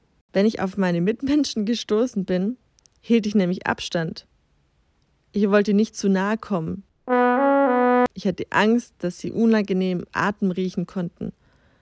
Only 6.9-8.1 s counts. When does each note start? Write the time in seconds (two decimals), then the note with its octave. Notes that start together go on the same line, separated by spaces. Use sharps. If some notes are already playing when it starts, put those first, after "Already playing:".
7.09 B3
7.38 C#4
7.67 B3